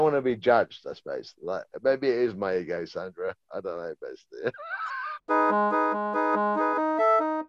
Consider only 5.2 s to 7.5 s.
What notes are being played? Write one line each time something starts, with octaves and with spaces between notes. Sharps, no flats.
D#4 G#4 B4
G#3
D#4 G#4 B4
G#3
D#4 G#4 B4
G#3
D#4 G#4 B4
D#4
A4 E5
D#4